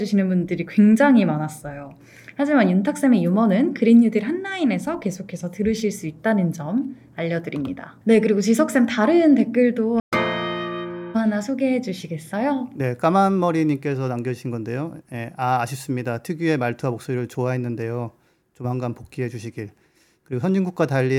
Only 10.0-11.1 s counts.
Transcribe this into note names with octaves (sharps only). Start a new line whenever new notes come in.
F2 A#2 F3 A3 D#5 D6 D#6 C7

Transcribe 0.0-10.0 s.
주시는 분들이 굉장히 많았어요. 하지만 윤탁쌤의 유머는 그린뉴딜 한라인에서 계속해서 들으실 수 있다는 점 알려드립니다. 네, 그리고 지석쌤 다른 댓글도